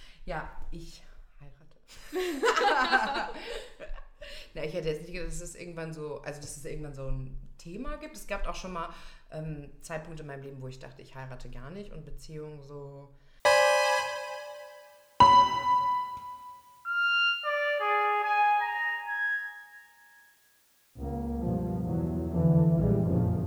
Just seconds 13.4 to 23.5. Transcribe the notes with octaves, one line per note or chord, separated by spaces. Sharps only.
C5 D5 G#5 B5
B5
F6
D5
G#4
G#5
A#5
G#6
C#2 A#3
G2 B2 F3
E2 E3 F#3
F2 D3 E3
A#1 F2 E3 G3 G#3
F1 F#2 A#2 C#3 E3 F3